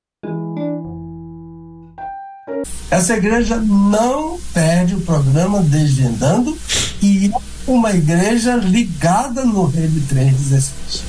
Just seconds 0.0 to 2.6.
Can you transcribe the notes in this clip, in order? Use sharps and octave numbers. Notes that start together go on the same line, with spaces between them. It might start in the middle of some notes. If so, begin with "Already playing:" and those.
E3 G#3
D4
F1
G5
C#4 A#4